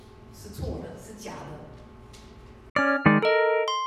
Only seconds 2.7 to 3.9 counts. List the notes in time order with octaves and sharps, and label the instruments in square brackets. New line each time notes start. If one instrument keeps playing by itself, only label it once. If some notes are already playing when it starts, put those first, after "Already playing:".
[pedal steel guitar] C#4 D5 [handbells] F6
[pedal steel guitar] D#3 G#3 D5
[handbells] A4 D#5 [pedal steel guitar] A#4
[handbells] C6